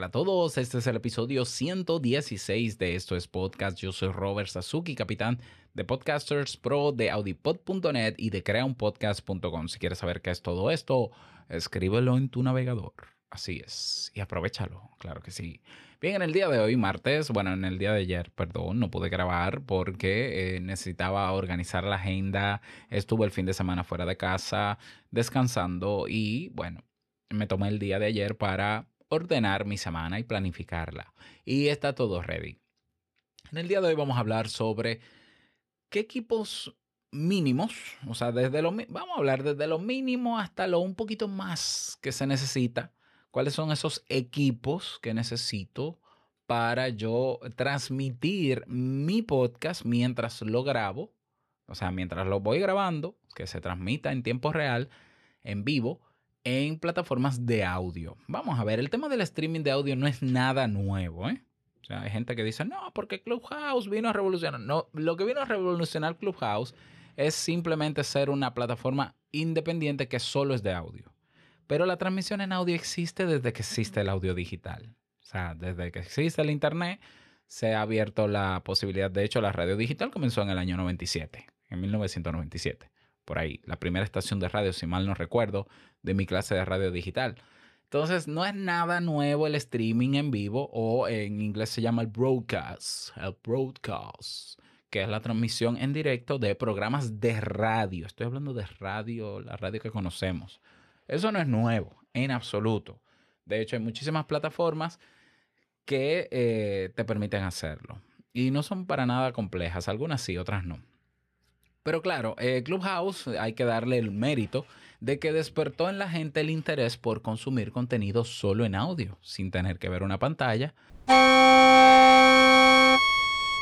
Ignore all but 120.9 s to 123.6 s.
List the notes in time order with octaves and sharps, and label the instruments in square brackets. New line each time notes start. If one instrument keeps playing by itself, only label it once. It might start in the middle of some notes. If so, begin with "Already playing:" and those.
[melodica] C4 G5 [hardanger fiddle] C#6